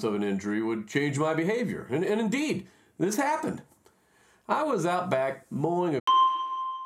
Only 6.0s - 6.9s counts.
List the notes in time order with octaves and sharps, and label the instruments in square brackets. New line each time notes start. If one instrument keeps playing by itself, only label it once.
[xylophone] C6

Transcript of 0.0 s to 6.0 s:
of an injury would change my behavior. And, and indeed, this happened. I was out back mowing a